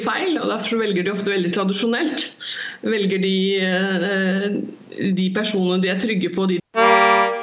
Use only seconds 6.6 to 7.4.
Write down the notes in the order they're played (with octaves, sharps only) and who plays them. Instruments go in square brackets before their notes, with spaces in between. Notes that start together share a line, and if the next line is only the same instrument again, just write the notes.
[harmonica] G3 A#3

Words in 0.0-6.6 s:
feil. og Derfor velger de ofte veldig tradisjonelt. Velger de de personene de er trygge på, de